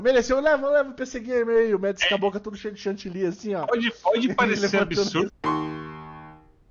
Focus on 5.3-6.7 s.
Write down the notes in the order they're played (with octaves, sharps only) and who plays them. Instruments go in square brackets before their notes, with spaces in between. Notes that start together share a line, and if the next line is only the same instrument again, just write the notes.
[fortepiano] D#2 C6 C#6